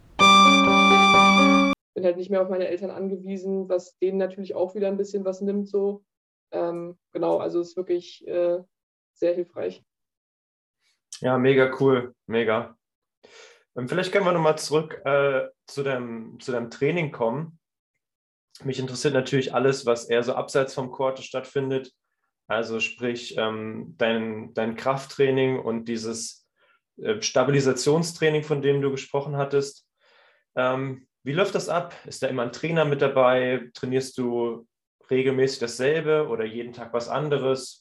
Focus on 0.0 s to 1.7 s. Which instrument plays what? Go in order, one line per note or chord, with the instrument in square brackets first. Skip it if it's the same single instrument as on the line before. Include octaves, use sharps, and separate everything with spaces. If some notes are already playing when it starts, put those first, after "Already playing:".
[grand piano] G3 [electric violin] D6
[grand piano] C#4
[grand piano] G3 [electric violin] D6
[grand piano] G4
G3
C#4